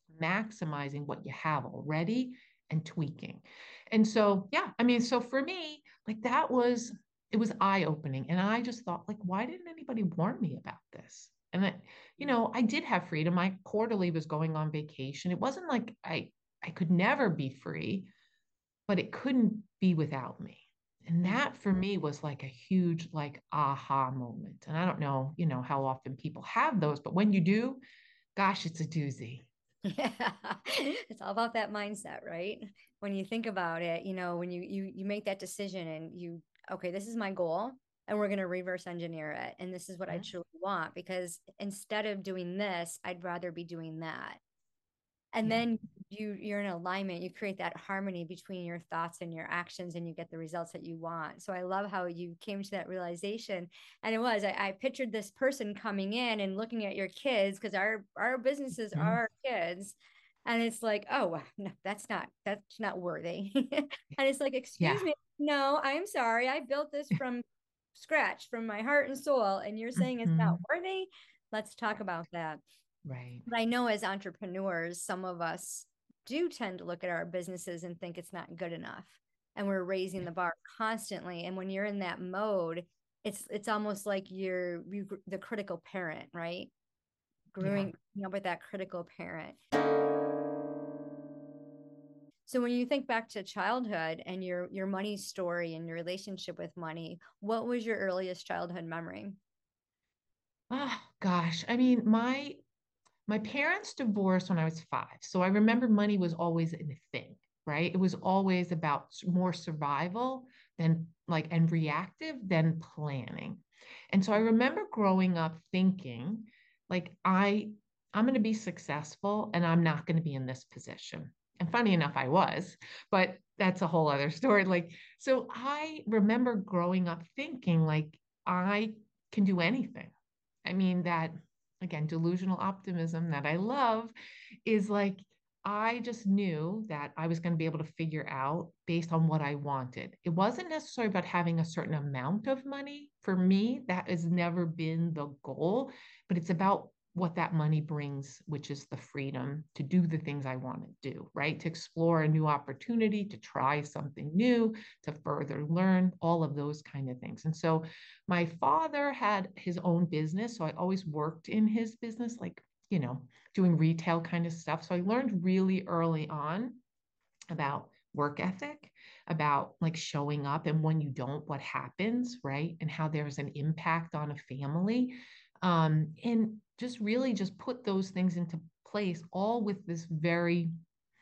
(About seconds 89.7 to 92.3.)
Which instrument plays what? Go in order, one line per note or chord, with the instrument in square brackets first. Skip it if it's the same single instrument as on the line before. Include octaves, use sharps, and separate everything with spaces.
[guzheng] D3 A#3 C#4 D#4 E4 A#4